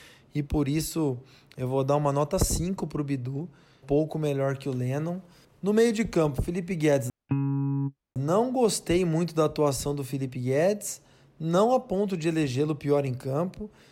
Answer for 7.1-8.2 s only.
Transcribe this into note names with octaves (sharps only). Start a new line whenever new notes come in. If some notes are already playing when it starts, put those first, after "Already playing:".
C#3